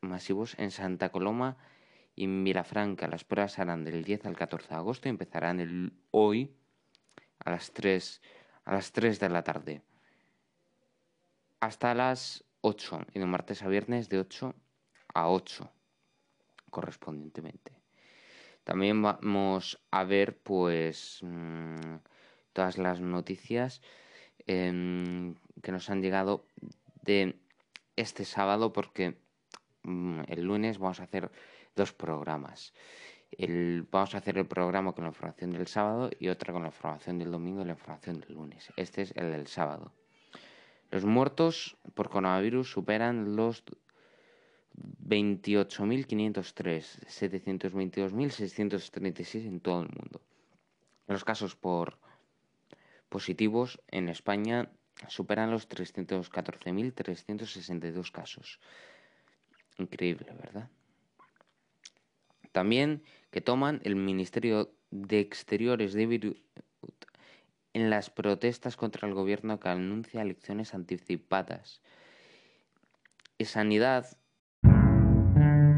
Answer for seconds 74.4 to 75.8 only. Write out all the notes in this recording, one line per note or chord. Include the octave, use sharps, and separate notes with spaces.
C2 F#2 A2 C#3
D3